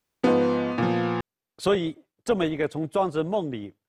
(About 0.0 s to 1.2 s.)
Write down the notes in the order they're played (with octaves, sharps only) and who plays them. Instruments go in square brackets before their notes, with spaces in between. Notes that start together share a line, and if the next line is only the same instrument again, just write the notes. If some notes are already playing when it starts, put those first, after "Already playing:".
[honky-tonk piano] G#2 F3 B3
A#2 F3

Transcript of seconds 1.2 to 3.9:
所以这么一个从庄子梦里